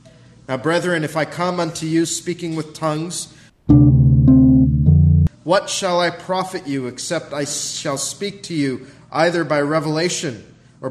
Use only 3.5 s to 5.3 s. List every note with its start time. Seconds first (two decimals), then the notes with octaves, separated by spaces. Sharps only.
3.69 D2 C3 D4
4.28 C4
4.86 F2 D3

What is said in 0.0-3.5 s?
Now, brethren, if I come unto you speaking with tongues,